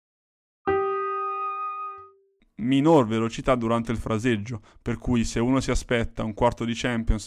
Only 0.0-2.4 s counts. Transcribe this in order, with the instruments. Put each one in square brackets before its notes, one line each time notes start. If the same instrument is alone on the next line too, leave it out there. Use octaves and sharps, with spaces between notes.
[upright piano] G4 [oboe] D#6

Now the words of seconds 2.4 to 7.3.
minor velocità durante il fraseggio, per cui se uno si aspetta un quarto di Champions